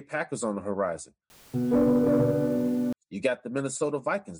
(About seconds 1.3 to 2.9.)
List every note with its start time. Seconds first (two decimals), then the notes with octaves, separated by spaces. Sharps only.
1.53 B2
1.71 B3 D4
1.86 B2
2.03 B3 D4
2.19 B2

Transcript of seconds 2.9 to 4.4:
You got the Minnesota Vikings.